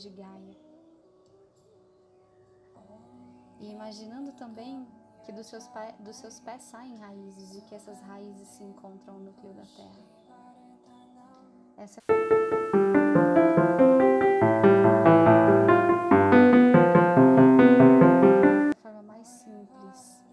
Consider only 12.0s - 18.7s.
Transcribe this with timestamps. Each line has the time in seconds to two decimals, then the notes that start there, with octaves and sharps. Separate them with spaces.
12.09 A4
12.31 A4
12.52 A4
12.73 G3
12.94 D4
13.15 F3
13.36 E4
13.57 F3
13.79 C4
14.00 G4
14.21 G4
14.41 A2
14.63 G3
14.84 A2
15.05 E3
15.26 A2
15.47 G3
15.68 F4
15.89 F4
16.11 G2
16.32 B3
16.53 B3
16.74 F3
16.95 F3
17.17 C3
17.37 C3
17.59 B3
17.80 C3
18.01 F3
18.22 G3
18.43 D4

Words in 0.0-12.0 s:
de Gaia. E imaginando também que dos seus, pés, dos seus pés saem raízes e que essas raízes se encontram no núcleo da Terra. Essa